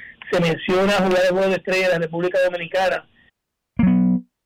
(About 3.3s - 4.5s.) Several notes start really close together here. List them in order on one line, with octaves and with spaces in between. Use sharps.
A#3 F#3 B3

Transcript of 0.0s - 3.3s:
se menciona jugar el juego de estrella en la República Dominicana